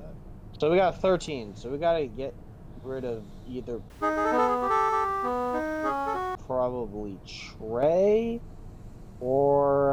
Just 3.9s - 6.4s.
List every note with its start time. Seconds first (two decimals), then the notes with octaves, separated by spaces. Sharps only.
4.02 D#4 G#4
4.17 G#4
4.24 A4
4.31 B3
4.38 A4
4.47 G#4
4.62 G4
4.70 A4
4.92 G4
5.23 B3
5.53 D#4
5.83 C#4 G#4
6.06 A4
6.14 F#4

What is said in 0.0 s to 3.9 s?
that. So we got 13. So we got to get rid of either